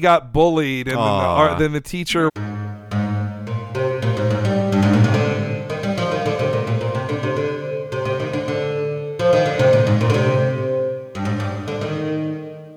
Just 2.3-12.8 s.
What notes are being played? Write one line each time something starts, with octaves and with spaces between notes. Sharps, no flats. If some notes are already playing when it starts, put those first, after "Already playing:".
G#2
G#2
A#2
C3
A#2
G#2
G#2
G3
G2
G#2
A#2
C3
D3
D#3
G3
F3
D#3
D3
C3
A#2
A#2
A#2
C3
D3
C3
D3
C3
C3
D#3
D3
D3
F3
D#3
D3
C3
A#2
G#2
A#2
D3
C3
G2
G#2
G2
D3
D#3